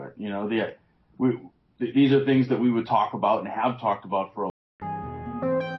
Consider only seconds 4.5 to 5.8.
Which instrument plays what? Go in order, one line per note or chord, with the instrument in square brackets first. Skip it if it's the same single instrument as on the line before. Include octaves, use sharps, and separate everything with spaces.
[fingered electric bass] G2 E3 [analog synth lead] G#4
[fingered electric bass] E2 B2 D#3
B2 A#3 B3
[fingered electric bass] G#2 E3 [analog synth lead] C4
[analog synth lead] G5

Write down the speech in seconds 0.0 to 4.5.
it. You know, the we th- these are things that we would talk about and have talked about for a